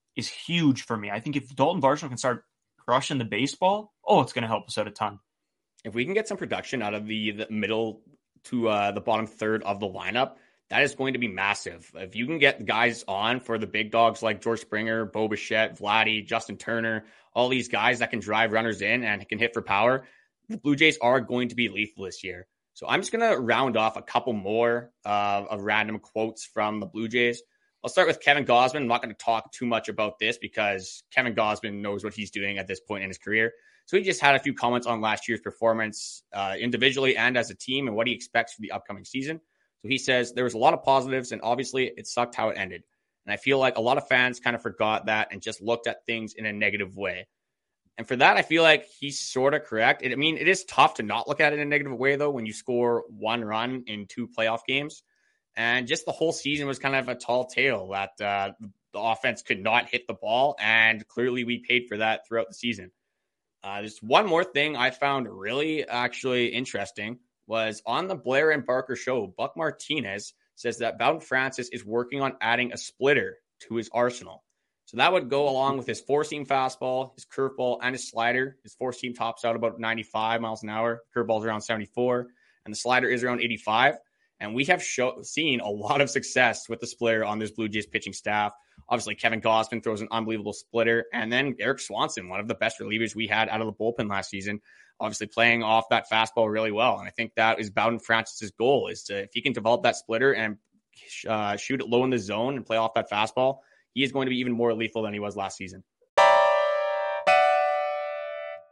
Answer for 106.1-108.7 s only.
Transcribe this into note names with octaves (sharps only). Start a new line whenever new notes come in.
C#5 D5 E5 G5 A#5 B5
D5 E5 F#5 D#7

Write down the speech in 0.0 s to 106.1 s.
is huge for me. I think if Daulton Varsho can start crushing the baseball, oh, it's going to help us out a ton. If we can get some production out of the, the middle to uh, the bottom third of the lineup, that is going to be massive. If you can get guys on for the big dogs like George Springer, Bo Bichette, Vladdy, Justin Turner, all these guys that can drive runners in and can hit for power, the Blue Jays are going to be lethal this year. So I'm just going to round off a couple more uh, of random quotes from the Blue Jays. I'll start with Kevin Gausman. I'm not going to talk too much about this because Kevin Gausman knows what he's doing at this point in his career. So he just had a few comments on last year's performance uh, individually and as a team and what he expects for the upcoming season. So he says there was a lot of positives and obviously it sucked how it ended. And I feel like a lot of fans kind of forgot that and just looked at things in a negative way. And for that, I feel like he's sort of correct. I mean, it is tough to not look at it in a negative way, though, when you score one run in two playoff games. And just the whole season was kind of a tall tale that uh, the offense could not hit the ball. And clearly, we paid for that throughout the season. Uh, just one more thing I found really actually interesting was on the Blair and Barker show, Buck Martinez says that Bowden Francis is working on adding a splitter to his arsenal. So that would go along with his four seam fastball, his curveball, and his slider. His four seam tops out about 95 miles an hour. Curveball's around 74, and the slider is around 85. And we have show, seen a lot of success with the splitter on this Blue Jays pitching staff. Obviously, Kevin Gausman throws an unbelievable splitter. And then Erik Swanson, one of the best relievers we had out of the bullpen last season, obviously playing off that fastball really well. And I think that is Bowden Francis's goal is to, if he can develop that splitter and uh, shoot it low in the zone and play off that fastball, he is going to be even more lethal than he was last season.